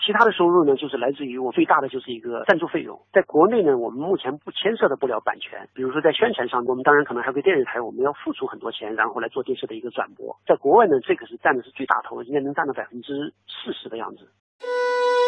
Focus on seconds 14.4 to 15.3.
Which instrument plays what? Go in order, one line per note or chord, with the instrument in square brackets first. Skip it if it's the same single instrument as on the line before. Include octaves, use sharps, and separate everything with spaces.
[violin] B4